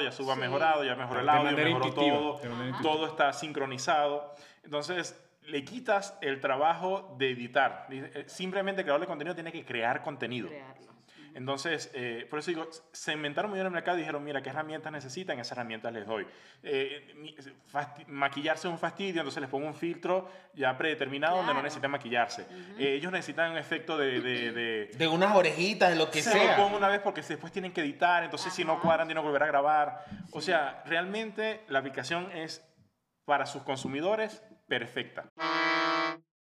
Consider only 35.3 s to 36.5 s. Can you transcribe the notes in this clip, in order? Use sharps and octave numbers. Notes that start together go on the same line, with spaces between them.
D#3 E3 E4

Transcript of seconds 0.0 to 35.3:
ya suba Sí. mejorado, ya mejoró el audio, mejoró todo, todo está sincronizado. Entonces, le quitas el trabajo de editar. Eh, Simplemente el creador de contenido tiene que crear contenido. crearlo. Entonces, eh, por eso digo, se inventaron muy bien el mercado y dijeron, mira, ¿qué herramientas necesitan? Esas herramientas les doy. Eh, fasti- maquillarse es un fastidio, entonces les pongo un filtro ya predeterminado donde no necesitan maquillarse. Eh, ellos necesitan un efecto de... de, de De unas orejitas, de lo que se lo sea. pongo una vez porque después tienen que editar, entonces si no cuadran tienen que volver a grabar. O sea, realmente la aplicación es para sus consumidores perfecta.